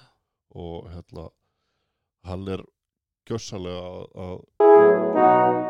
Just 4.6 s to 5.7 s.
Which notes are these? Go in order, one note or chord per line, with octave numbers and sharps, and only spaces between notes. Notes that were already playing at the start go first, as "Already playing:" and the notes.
Already playing: E4 G#4
A2 F#3 B3
B2 F#3 B3 D#4 F#4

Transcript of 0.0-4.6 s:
Og hérna hann er gjössalega að, að